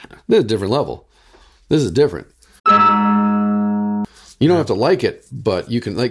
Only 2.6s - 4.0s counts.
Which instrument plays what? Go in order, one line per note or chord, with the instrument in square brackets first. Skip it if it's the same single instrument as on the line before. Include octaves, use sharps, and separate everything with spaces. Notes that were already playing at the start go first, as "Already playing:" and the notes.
[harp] G#2 G#4 E6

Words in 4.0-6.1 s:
You don't have to like it, but you can like.